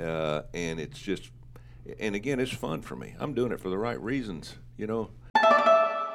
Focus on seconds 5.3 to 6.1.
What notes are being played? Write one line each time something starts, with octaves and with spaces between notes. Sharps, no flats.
A5
E5
D5
D6
E5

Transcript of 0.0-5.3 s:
uh, and it's just and again, it's fun for me. I'm doing it for the right reasons. You know,